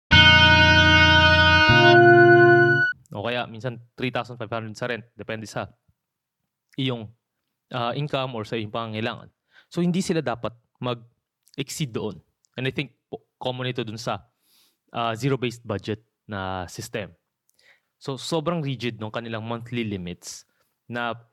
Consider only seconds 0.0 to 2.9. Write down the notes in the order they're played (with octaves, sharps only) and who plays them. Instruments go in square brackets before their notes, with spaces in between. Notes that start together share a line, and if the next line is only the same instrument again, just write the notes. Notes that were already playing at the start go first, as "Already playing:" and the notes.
[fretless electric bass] F2 A#2 D3 [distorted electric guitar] D#4 [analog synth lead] F#6
[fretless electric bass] A#2 C#3 [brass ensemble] F4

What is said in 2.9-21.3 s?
O kaya minsan 3,500 sa rent. Depende sa iyong uh, income or sa iyong pangangailangan. So, hindi sila dapat mag-exceed doon. And I think common ito dun sa uh, zero-based budget na system. So sobrang rigid ng kanilang monthly limits na